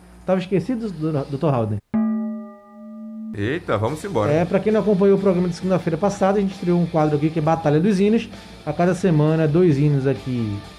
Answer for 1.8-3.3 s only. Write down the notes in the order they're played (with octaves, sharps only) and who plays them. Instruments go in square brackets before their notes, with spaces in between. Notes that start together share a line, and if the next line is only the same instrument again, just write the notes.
[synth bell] A3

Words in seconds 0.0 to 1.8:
Tava esquecido, Dr. Halden?